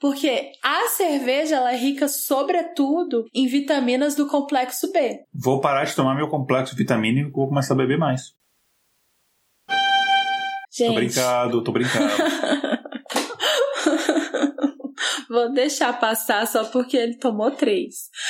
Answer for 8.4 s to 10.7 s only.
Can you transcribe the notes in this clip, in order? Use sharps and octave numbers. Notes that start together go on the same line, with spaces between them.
G5